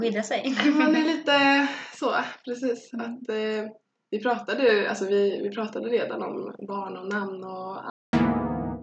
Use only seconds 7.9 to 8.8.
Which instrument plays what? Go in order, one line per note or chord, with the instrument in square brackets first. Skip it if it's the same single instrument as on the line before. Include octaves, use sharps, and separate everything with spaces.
[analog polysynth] D2 G#2 E3 A#3 B3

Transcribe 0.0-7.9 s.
skydda sig. Man är lite så, precis. Mm. Att, eh, vi, pratade, alltså vi, vi pratade redan om barn och namn och